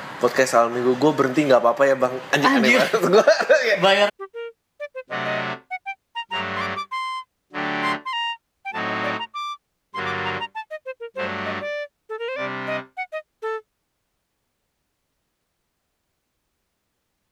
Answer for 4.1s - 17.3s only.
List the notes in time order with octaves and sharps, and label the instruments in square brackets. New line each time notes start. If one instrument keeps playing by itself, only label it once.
[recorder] G4
A#4
D5
C5
[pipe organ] C3 F#3 A3 D4 F#4 [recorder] D#5
[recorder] D#5
F#5
G5
A#5
[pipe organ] G2 F#3 A3 D4 [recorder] A#5
[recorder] C6
D6
D6
C6
[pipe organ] D3 F#3 A3 D4 G4
[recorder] C6
C6
A#5
G5
[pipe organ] A2 F#3 C4 D#4 F#4 [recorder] A5
[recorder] D#5
D5
A#5
D6
[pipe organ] G2 D3 F#3 A#3 D4 [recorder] C6
[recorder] D6
A#5
A#5
A5
D#5
C5
A#4
[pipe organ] G2 F#3 A3 D4 [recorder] C5
[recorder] D#5
D5
A4
A#4
C5
[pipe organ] C3 G3 D4 [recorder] D5
[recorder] D#5
F#5
D#5
A4